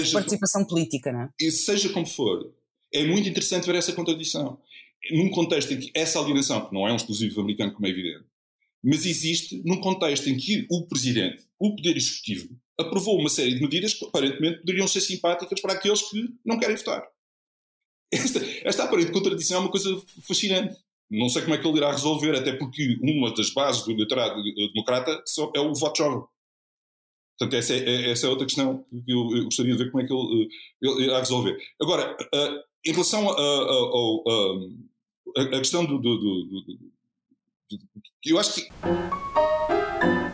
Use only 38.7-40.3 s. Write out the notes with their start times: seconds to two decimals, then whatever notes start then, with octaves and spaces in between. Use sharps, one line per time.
38.83 F#2 F3
39.12 C#6
39.35 D#5 A#5 C#6
39.69 F4 G4 G#4 E5 F5
40.01 F#2 F3 B3 D4 B5 A6